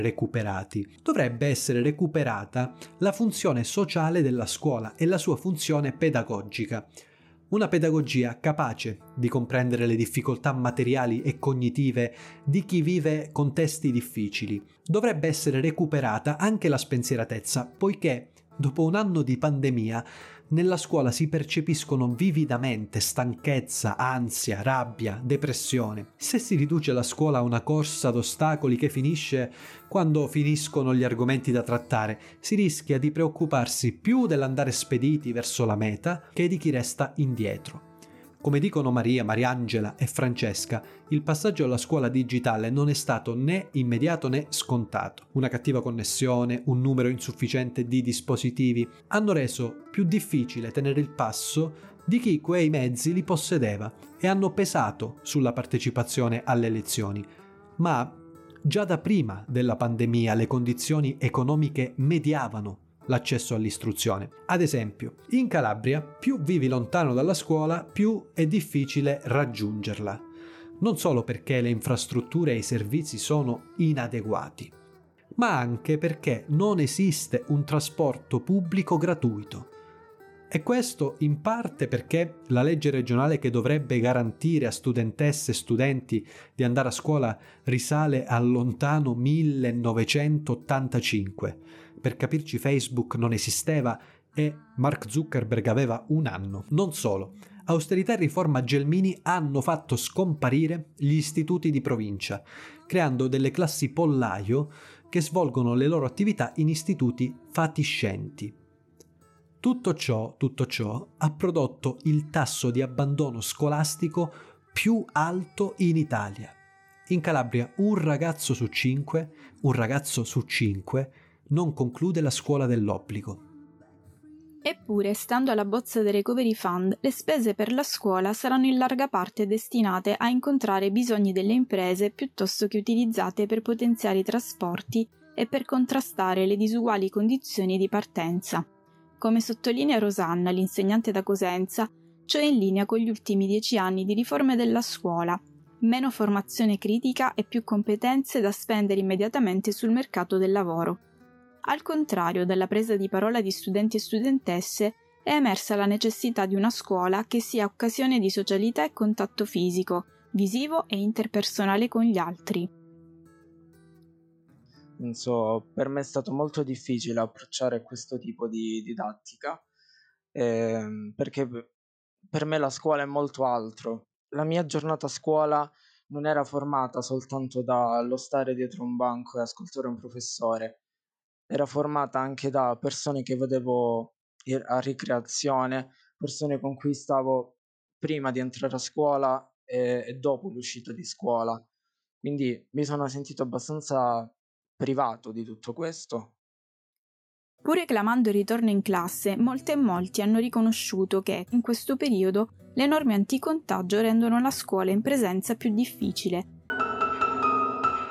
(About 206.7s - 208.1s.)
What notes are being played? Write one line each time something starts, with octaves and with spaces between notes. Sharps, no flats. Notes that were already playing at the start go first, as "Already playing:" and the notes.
Already playing: F#6
E6
E6
E6
D#6
E6